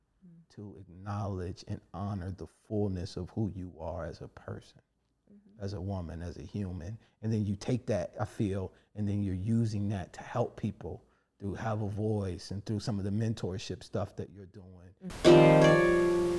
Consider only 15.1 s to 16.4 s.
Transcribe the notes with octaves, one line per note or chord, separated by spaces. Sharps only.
D#3 F3 G3 C4
C#5 D5